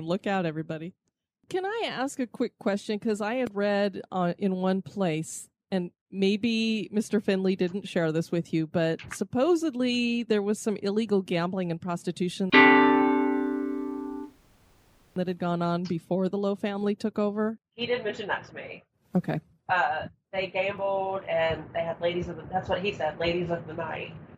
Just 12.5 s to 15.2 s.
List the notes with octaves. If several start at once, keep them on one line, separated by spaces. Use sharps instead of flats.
C4 D4 G4 A4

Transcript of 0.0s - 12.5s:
Look out, everybody. Can I ask a quick question? Because I had read uh, in one place, and maybe Mr. Finley didn't share this with you, but supposedly there was some illegal gambling and prostitution